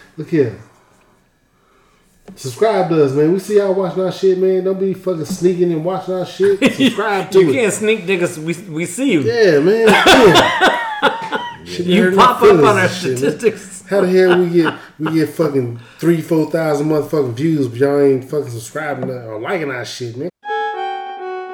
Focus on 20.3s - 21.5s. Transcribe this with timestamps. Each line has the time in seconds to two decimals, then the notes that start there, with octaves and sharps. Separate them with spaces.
20.44 A4 G#5
20.75 F#4 G5
21.19 F#4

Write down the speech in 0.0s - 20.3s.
Look here. Subscribe to us, man. We see y'all watching our shit, man. Don't be fucking sneaking and watching our shit. Subscribe to you it. can't sneak niggas. We we see you. Yeah, man. Yeah. You pop up on our and shit, statistics. How the hell we get we get fucking three, four thousand motherfucking views, but y'all ain't fucking subscribing or liking our shit, man?